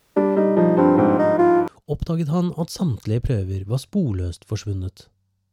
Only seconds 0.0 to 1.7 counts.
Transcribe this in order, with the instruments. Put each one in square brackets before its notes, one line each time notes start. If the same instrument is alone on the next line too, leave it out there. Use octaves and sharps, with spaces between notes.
[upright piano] G3 [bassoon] D4
[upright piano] G3 [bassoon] D#4
[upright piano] F3 [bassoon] D#4
[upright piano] G2 [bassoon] C4
[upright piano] G#2 [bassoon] C4
[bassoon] D#4
F4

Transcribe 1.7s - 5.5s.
oppdaget han at samtlige prøver var sporløst forsvunnet.